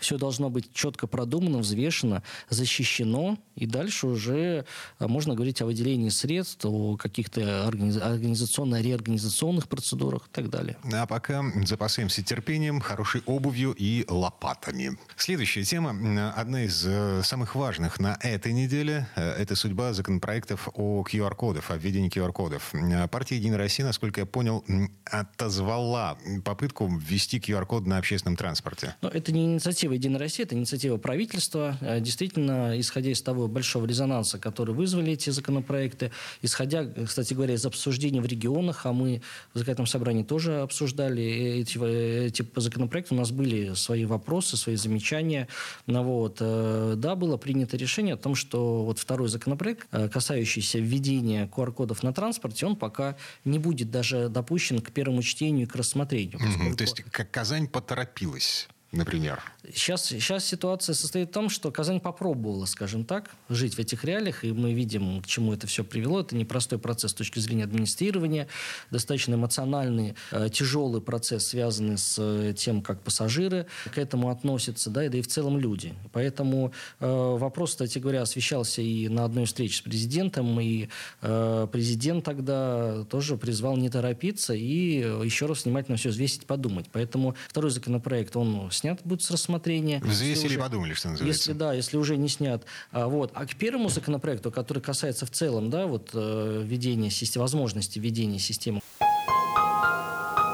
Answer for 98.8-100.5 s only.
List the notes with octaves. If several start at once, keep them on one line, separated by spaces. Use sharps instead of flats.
G#5
C6
D#6
F6
D#6